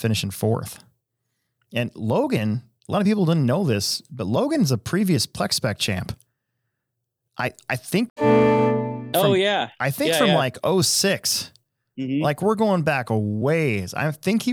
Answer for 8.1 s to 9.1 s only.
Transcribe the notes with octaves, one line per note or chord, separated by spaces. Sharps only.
B2 A3 D4 A4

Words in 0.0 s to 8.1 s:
finishing fourth. And Logan, a lot of people didn't know this, but Logan's a previous Plex Spec champ. I I think.